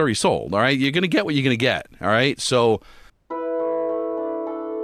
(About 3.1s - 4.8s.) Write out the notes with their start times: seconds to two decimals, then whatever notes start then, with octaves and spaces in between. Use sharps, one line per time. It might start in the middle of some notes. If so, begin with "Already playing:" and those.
3.30 E4 B4
3.59 A3
3.89 A3
4.17 D4
4.47 D4 A4